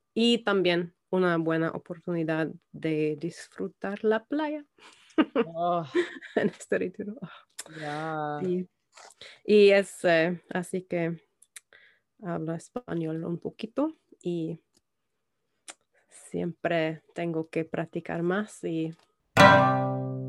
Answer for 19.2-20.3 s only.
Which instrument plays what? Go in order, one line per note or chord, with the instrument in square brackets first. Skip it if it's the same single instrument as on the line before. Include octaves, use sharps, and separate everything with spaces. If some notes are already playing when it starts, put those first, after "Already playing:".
[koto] C3 G3